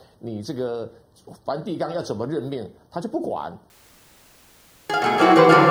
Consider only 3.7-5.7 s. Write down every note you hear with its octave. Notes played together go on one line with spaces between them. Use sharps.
G#4 F5
B2 A3 G#4
F#3 A#3 C4 E4 F#4
E3 G4 B4 C5
F2 D3 F#3 D4 F#4 F5